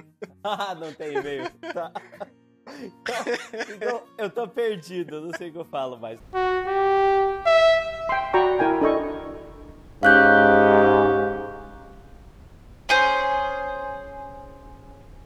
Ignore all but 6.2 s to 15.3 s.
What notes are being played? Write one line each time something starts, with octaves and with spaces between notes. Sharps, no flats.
F#4
G4
E5
G5 C6
F#4 D5 G5 A#5 B5 C#6
E4 A#4 G5 G#5
D4 A4 D#5 C#6
G#2 C#4 G4 F5 F#6 G6
C#4 G#4 C5